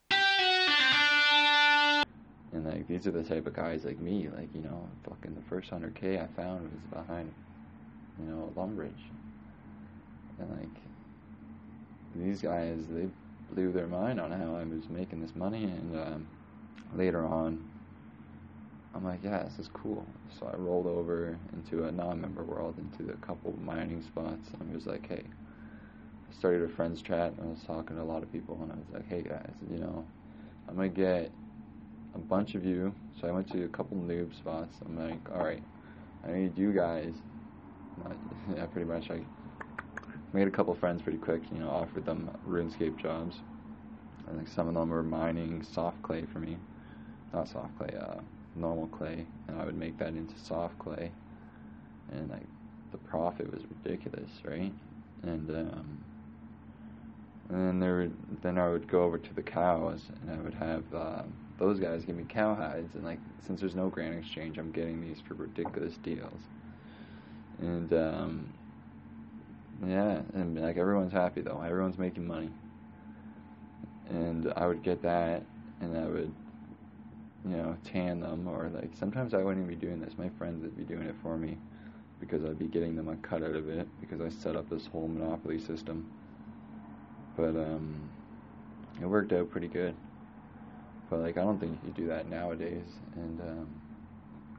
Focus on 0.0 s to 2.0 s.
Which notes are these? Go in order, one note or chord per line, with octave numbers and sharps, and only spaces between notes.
G4
F#4
D4
C4
D4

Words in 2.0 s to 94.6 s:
And like these are the type of guys like me, like you know, fucking the first hundred K I found was behind you know, Lumbridge. And like these guys, they blew their mind on how I was making this money. And um, later on, I'm like, yeah, this is cool. So I rolled over into a non-member world, into a couple mining spots, and I was like, hey. I started a friends chat, and I was talking to a lot of people, and I was like, hey guys, you know, I'm gonna get a bunch of you. So I went to a couple noob spots. I'm like, all right, I need you guys Not, yeah, pretty much. I made a couple friends pretty quick. You know, offered them RuneScape jobs. I think some of them were mining soft clay for me, not soft clay, uh, normal clay, and I would make that into soft clay, and like the profit was ridiculous, right? And um, and then there would, then I would go over to the cows, and I would have uh, those guys give me cow hides, and like since there's no Grand Exchange, I'm getting these for ridiculous deals and um, yeah, and like everyone's happy though. Everyone's making money, and I would get that, and I would, you know, tan them, or like sometimes I wouldn't even be doing this. My friends would be doing it for me because I'd be getting them a cut out of it because I set up this whole monopoly system. But um, it worked out pretty good. But like I don't think you do that nowadays, and um,